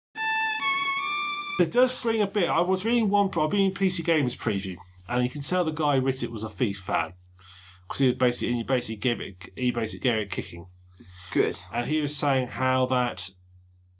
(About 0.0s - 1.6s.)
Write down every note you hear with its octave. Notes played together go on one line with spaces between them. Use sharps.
A5
C#6
D6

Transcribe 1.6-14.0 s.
It does bring a bit. I was reading one. I've been in PC Games preview, and you can tell the guy who writ it was a thief fan because he was basically and he basically gave it. He basically gave it kicking. Good. and he was saying how that